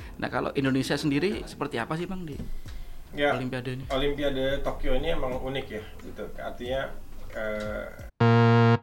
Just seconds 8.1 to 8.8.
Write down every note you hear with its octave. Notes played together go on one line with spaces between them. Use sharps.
A#2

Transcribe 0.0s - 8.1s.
Nah kalau Indonesia sendiri seperti apa sih bang di Ya, Olimpiade ini? Olimpiade Tokyo ini emang unik ya, gitu. Artinya eh,